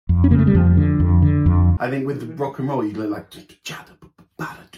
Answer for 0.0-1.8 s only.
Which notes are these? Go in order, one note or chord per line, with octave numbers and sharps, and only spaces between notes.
F2
C#4
C#3 A#3
A3
G3
F2 F3
D3
F2
D3
F2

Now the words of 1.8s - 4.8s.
I think with the mm-hmm. rock and roll, you look like